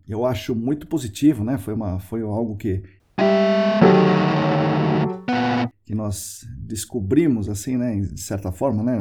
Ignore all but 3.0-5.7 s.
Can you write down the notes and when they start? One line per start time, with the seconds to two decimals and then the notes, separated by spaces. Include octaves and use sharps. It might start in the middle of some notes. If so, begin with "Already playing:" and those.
3.19 G3 G#3 E5
3.81 D2 D#3 F#3 G4 A4
5.29 A#2 B3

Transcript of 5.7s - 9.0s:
que nós descobrimos, assim, né? De certa forma, né?